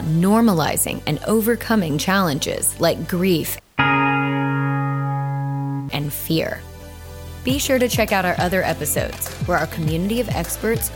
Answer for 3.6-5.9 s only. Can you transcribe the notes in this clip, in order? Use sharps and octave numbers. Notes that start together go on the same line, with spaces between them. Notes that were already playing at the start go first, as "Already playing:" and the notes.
C#3 G#4 A#4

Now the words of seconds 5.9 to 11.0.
and fear. Be sure to check out our other episodes, where our community of experts